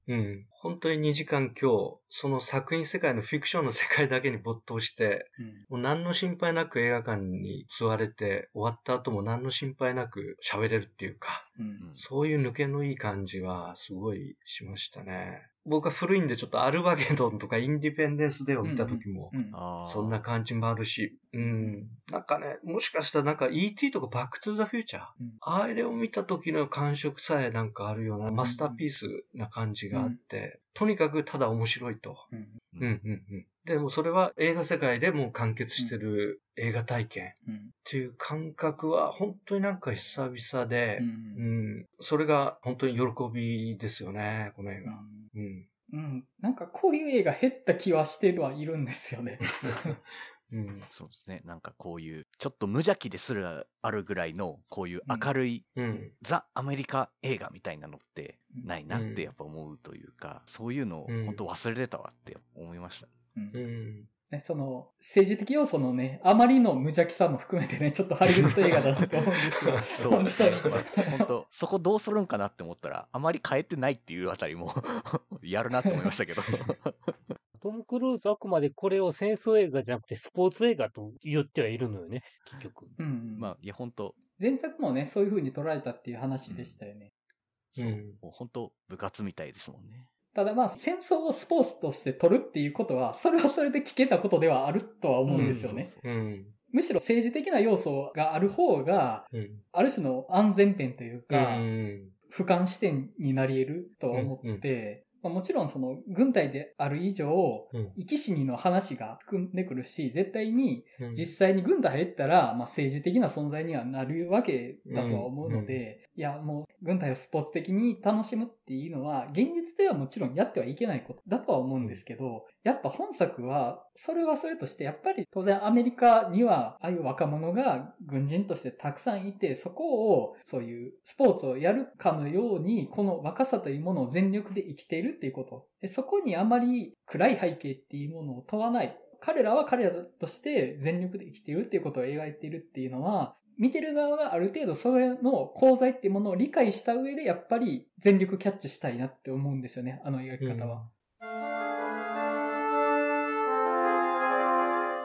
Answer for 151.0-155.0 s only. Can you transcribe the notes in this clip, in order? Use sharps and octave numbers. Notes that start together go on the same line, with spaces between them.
A3 F5
D4
G#4
A3 B4
A3 F5
D4 A5
A4
A4
D4
D4
A4
A4
C4
F4
G#4
C4 F5
G#5
C4
D5
F4
G#4 D5
C4